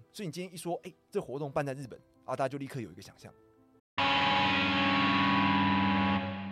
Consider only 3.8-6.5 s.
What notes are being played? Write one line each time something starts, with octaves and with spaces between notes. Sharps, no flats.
G2 C#4